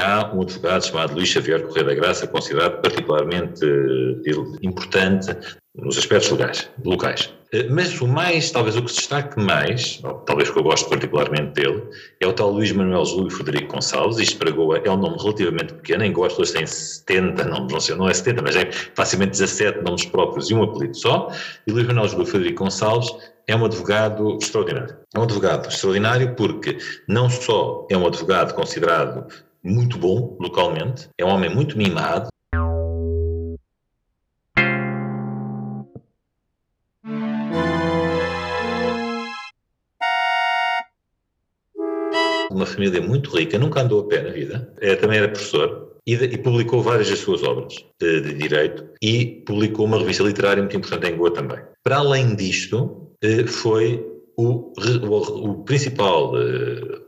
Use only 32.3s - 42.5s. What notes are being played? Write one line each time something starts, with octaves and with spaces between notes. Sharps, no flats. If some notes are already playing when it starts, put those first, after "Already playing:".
E2
C3 G#3 C#4 F4 C5
D3 A3
F2 E3 B4 C6 A6
G#5 C6 E6
A#3
F5 F#5 A#5
E4 G4 G#4
E5 B5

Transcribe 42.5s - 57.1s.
de uma família muito rica, nunca andou a pé na vida, é, também era professor e, de, e publicou várias das suas obras de, de, direito e publicou uma revista literária muito importante em Goa também. Para além disto, eh, foi o, o, o principal eh,